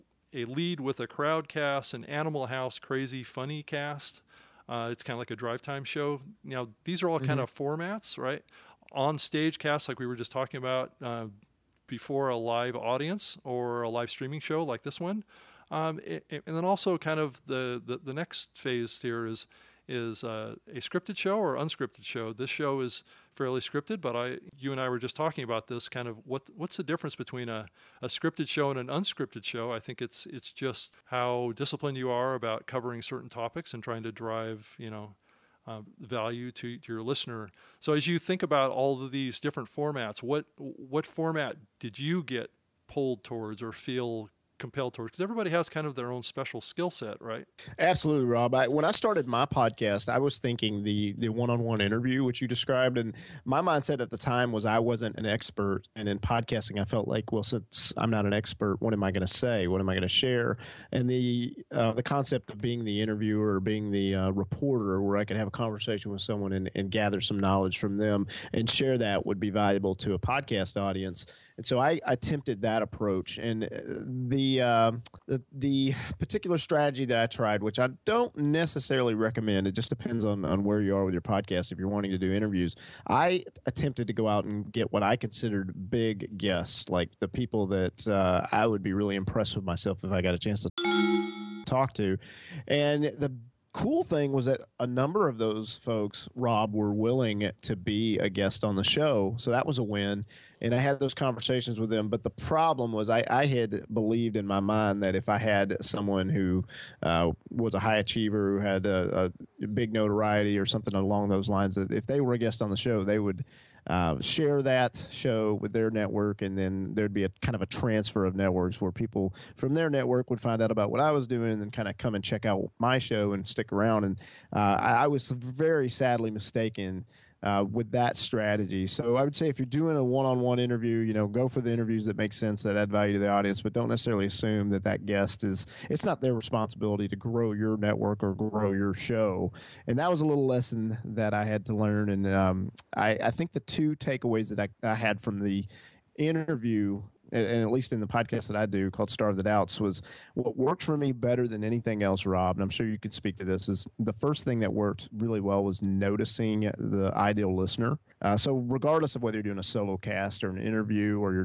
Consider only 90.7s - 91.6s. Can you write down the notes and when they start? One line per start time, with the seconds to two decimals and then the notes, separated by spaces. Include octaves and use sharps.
90.78 F4
90.85 G#3
90.91 E4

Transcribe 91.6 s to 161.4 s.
talk to, and the cool thing was that a number of those folks, Rob, were willing to be a guest on the show. So that was a win. And I had those conversations with them. But the problem was, I, I had believed in my mind that if I had someone who uh, was a high achiever, who had a, a big notoriety or something along those lines, that if they were a guest on the show, they would uh, share that show with their network, and then there'd be a kind of a transfer of networks where people from their network would find out about what I was doing, and then kind of come and check out my show and stick around. And uh, I, I was very sadly mistaken uh, with that strategy. So I would say if you're doing a one-on-one interview, you know, go for the interviews that make sense that add value to the audience, but don't necessarily assume that that guest is. It's not their responsibility to grow your network or grow your show. And that was a little lesson that I had to learn. And um, I, I, think the two takeaways that I, I had from the interview and, at least in the podcast that I do called Starve the Doubts, was what worked for me better than anything else, Rob, and I'm sure you could speak to this, is the first thing that worked really well was noticing the ideal listener. Uh, so, regardless of whether you're doing a solo cast or an interview or you're